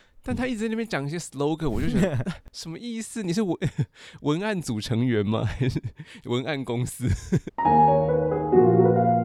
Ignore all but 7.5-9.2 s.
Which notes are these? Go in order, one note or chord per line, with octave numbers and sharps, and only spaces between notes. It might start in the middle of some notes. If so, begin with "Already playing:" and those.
A#5
D#2 D#3 A#3 G#5
C#5
B4
G#4
A#2 F3 A#3 F#4
F4
F#4
A#4
B4
F5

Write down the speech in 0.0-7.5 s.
但他一直在那边讲一些 slogan，我就觉得 什么意思？你是文文案组成员吗？还 是文案公司？